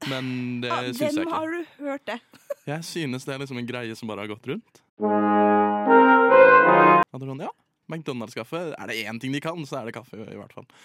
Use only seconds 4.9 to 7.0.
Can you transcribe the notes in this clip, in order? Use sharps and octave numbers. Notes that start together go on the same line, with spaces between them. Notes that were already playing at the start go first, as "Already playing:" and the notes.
G#2 G#3
C4 A#4
A1 B4 C5
D#3 F#3 D#4 F4 G#4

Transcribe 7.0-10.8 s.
At det er sånn, ja, McDonald's-kaffe, er det én ting de kan, så er det kaffe. i hvert fall